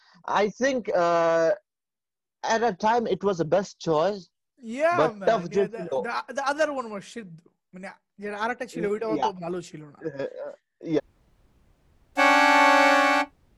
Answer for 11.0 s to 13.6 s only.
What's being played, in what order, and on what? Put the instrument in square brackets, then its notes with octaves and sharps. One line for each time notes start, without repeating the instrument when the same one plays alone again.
[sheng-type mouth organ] C#4 D4 C#5 F#5 G5 A5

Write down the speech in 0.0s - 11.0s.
I think uh, at a time it was the best choice. yeah, But man. tough Yeah, the, the, the other one was shit. যেটা আরেকটা ছিল ওইটা অত ভালো ছিল না।